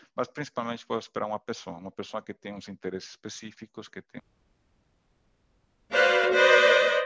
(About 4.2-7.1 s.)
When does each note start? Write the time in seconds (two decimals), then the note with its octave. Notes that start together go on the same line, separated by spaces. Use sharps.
5.93 F#4 B4 C5 D5 F5
6.32 B4 C5 D5 D#5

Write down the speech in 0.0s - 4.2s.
Mas principalmente vou esperar uma pessoa, uma pessoa que tem uns interesses específicos, que tem